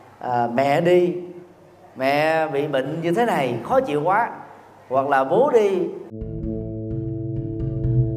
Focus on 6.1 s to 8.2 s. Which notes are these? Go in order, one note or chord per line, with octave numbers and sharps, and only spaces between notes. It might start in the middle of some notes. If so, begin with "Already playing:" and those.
Already playing: A2
D#3
A2 E3
C3
D3
C3
B2